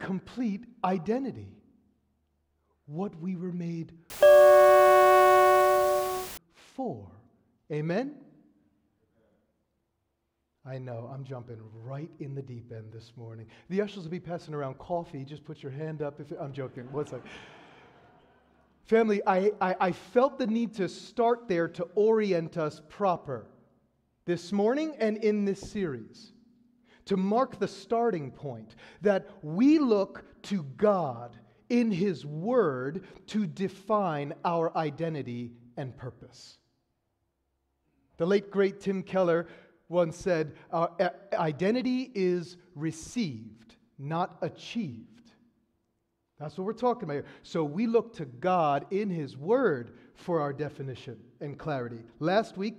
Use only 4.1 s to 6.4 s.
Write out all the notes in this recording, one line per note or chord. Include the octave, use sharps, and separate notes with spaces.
F#4 D5